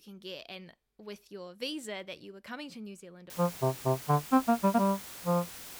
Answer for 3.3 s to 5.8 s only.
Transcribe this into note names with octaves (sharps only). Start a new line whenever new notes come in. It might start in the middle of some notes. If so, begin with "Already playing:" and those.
F3
C3
C3
D3
C4
A#3
G3
A#3
G3
F3